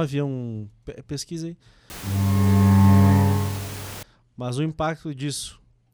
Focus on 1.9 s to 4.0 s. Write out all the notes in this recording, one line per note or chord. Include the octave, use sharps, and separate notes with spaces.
G2 C#3